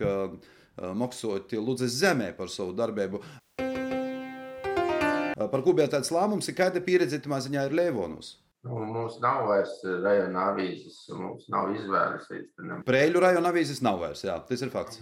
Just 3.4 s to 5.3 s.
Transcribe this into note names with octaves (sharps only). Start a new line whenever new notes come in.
C4
C4
C4
G4
F4
D#4
D4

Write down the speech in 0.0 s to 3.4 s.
Uh, maksot Lūdzes zemē par savu darbību.